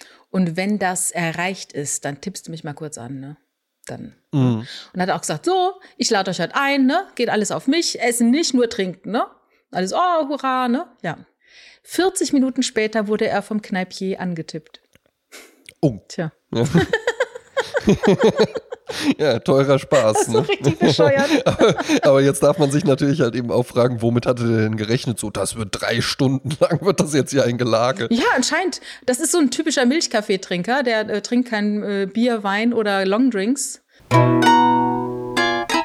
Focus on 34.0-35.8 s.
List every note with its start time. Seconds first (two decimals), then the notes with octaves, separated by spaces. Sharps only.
34.11 B2 E4
34.42 F#5 A#5
35.37 F4 D5 G#5
35.69 E4 G#5 A#5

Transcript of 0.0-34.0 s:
Und wenn das erreicht ist, dann tippst du mich mal kurz an, ne? Dann. Mhm. Und hat auch gesagt, so, ich lade euch heute ein, ne? Geht alles auf mich, essen nicht, nur trinken, ne? Alles, oh, hurra, ne? Ja. 40 Minuten später wurde er vom Kneipier angetippt. Oh, Tja, ja, teurer Spaß. Ne? richtig bescheuert. aber, aber jetzt darf man sich natürlich halt eben auch fragen, womit hatte der denn gerechnet? So, das wird drei Stunden lang, wird das jetzt hier ein Gelage. Ja, anscheinend. Das ist so ein typischer Milchkaffeetrinker, der äh, trinkt kein äh, Bier, Wein oder Longdrinks.